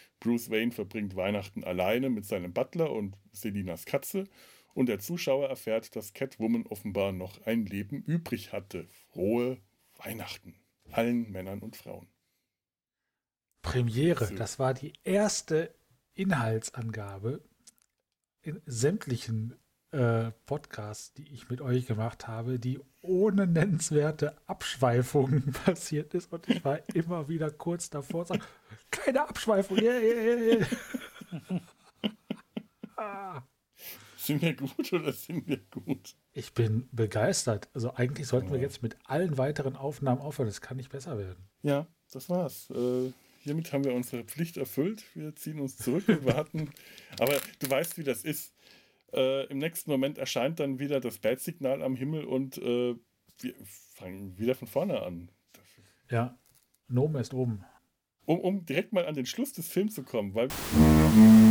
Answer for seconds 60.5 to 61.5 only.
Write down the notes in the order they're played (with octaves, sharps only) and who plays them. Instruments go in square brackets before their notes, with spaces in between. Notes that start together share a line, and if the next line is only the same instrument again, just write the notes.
[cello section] D#2
A2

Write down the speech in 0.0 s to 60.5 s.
Bruce Wayne verbringt Weihnachten alleine mit seinem Butler und Selinas Katze und der Zuschauer erfährt, dass Catwoman offenbar noch ein Leben übrig hatte. Frohe Weihnachten. Allen Männern und Frauen. Premiere, so. das war die erste Inhaltsangabe in sämtlichen äh, Podcasts, die ich mit euch gemacht habe, die ohne nennenswerte Abschweifungen passiert ist. Und ich war immer wieder kurz davor, zu sagen, keine Abschweifung. Yeah, yeah, yeah. ah. Sind wir gut oder sind wir gut? Ich bin begeistert. Also eigentlich sollten wir jetzt mit allen weiteren Aufnahmen aufhören. Das kann nicht besser werden. Ja, das war's. Äh, hiermit haben wir unsere Pflicht erfüllt. Wir ziehen uns zurück und warten. Aber du weißt, wie das ist. Äh, Im nächsten Moment erscheint dann wieder das Bad-Signal am Himmel und äh, wir fangen wieder von vorne an. Ja, Nome ist oben um, um direkt mal an den Schluss des Films zu kommen, weil